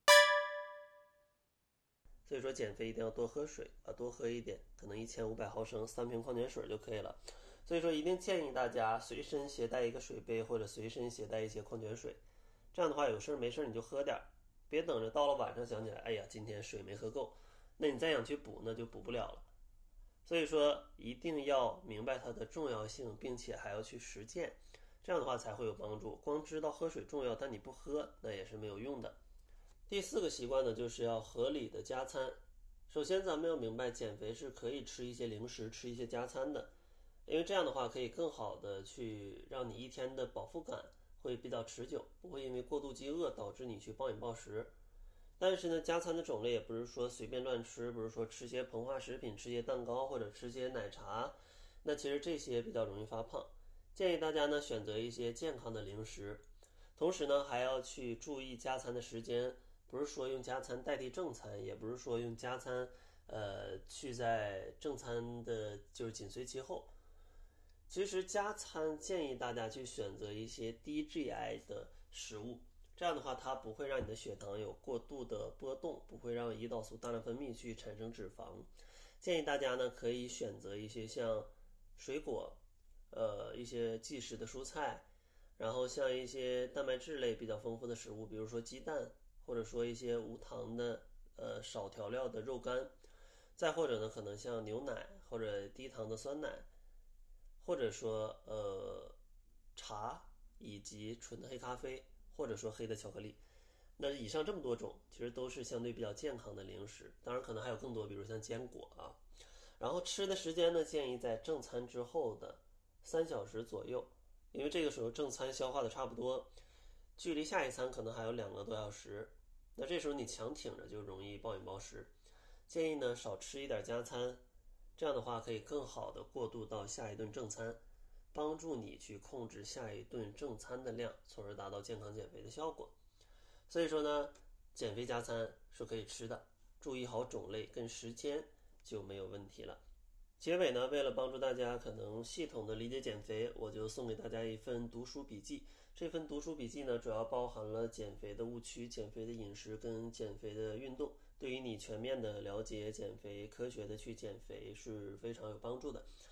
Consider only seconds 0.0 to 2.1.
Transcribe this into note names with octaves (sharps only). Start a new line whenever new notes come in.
D5 B5 G#6 A6